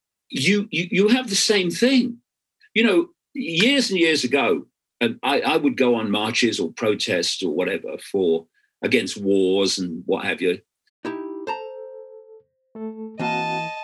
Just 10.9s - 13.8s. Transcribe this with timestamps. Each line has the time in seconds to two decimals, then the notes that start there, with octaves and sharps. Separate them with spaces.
11.05 D#4 E4 G4
11.47 A4 C5 A5 A#5
12.75 A3 A4
13.20 E3 A#3 C4 F#4 D#5 F#5 A5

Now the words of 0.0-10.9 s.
you, you you have the same thing, you know. Years and years ago, and I, I would go on marches or protests or whatever for against wars and what have you.